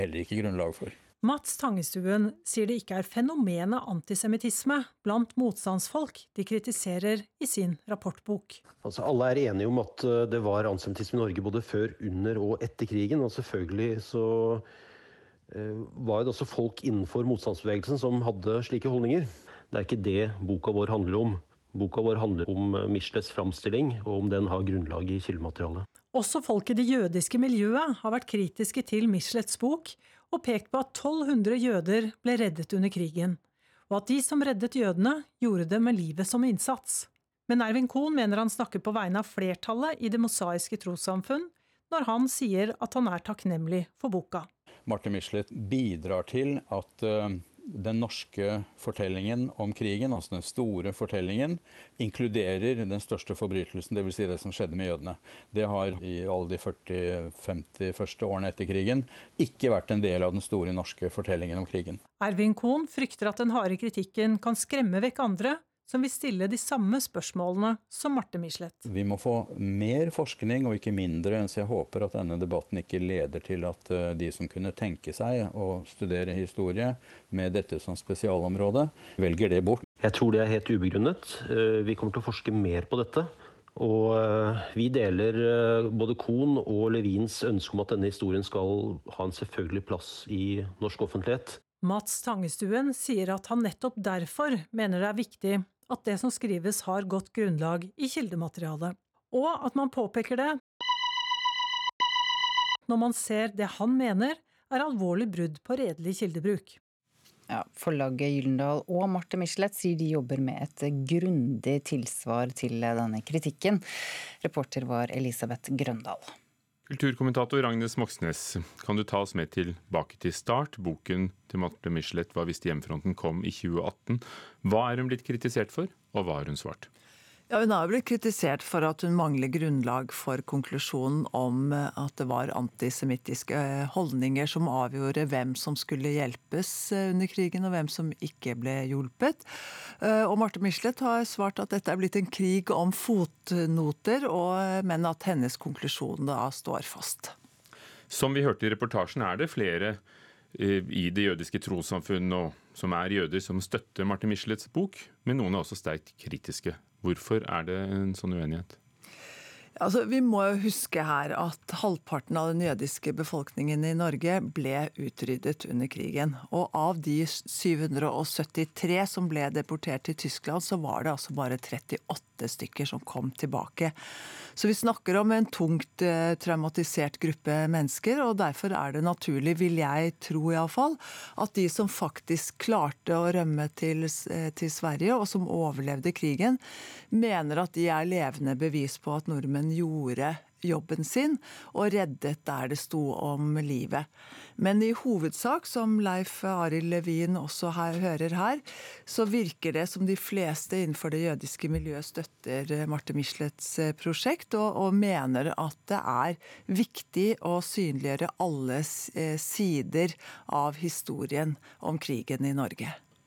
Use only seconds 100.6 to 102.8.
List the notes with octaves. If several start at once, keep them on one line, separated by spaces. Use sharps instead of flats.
B5
B5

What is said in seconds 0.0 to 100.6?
heller ikke grunnlag for. Mats Tangestuen sier det ikke er fenomenet antisemittisme blant motstandsfolk de kritiserer i sin rapportbok. Altså, alle er enige om at eh, det var antisemittisme i Norge både før, under og etter krigen. Og selvfølgelig så eh, var det også folk innenfor motstandsbevegelsen som hadde slike holdninger. Det er ikke det boka vår handler om. Boka vår handler om eh, Michelets framstilling, og om den har grunnlag i kildematerialet. Også folk i det jødiske miljøet har vært kritiske til Michelets bok, og pekt på at 1200 jøder ble reddet under krigen, og at de som reddet jødene, gjorde det med livet som innsats. Men Ervin Kohn mener han snakker på vegne av flertallet i Det mosaiske trossamfunn når han sier at han er takknemlig for boka. Martin Michelet bidrar til at uh den norske fortellingen om krigen, altså den store fortellingen, inkluderer den største forbrytelsen, dvs. Si det som skjedde med jødene. Det har i alle de 40-50 første årene etter krigen ikke vært en del av den store norske fortellingen om krigen. Ervin Kohn frykter at den harde kritikken kan skremme vekk andre som vil stille de samme spørsmålene som Marte Michelet. Vi må få mer forskning og ikke mindre, så jeg håper at denne debatten ikke leder til at eh, de som kunne tenke seg å studere historie med dette som spesialområde, velger det bort. Jeg tror det er helt ubegrunnet. Eh, vi kommer til å forske mer på dette. Og eh, vi deler både Kohn og Levins ønske om at denne historien skal ha en selvfølgelig plass i norsk offentlighet. Mats Tangestuen sier at han nettopp derfor mener det er viktig at det som skrives har godt grunnlag i kildematerialet, og at man påpeker det